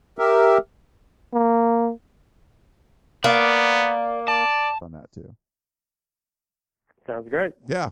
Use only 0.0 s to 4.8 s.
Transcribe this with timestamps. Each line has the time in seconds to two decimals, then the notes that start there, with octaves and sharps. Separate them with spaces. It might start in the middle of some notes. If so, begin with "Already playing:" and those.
0.19 G4 A#4 E5
1.33 A#3
3.24 A#3 B3 D5
4.28 D5 A5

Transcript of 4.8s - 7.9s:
on that too. Sounds great. Yeah.